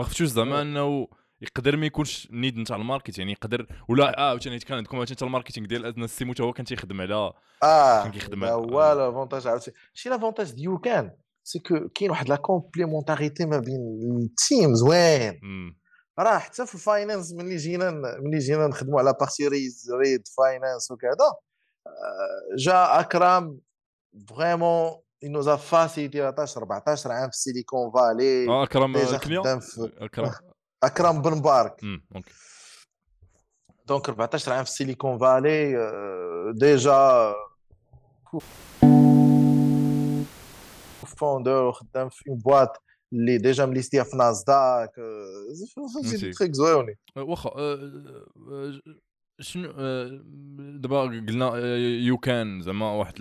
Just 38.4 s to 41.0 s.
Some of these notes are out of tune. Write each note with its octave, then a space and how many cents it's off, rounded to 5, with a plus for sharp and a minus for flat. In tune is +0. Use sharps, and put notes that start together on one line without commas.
D3 +0 B3 +0